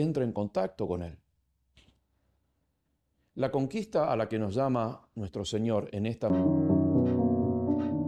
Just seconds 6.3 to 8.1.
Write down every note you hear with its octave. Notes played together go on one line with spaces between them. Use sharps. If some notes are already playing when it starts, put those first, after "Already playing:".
Already playing: F#2 F3
D#3
F#2
B2
A#3
B2
D4
D#3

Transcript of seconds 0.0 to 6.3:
entra en contacto con Él. La conquista a la que nos llama nuestro Señor en esta